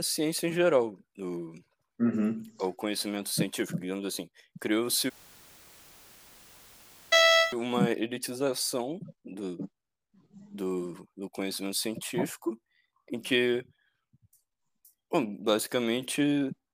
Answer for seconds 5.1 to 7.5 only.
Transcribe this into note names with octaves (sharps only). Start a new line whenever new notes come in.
E5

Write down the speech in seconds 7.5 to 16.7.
uma elitização do, do, do conhecimento científico, em que, bom, basicamente,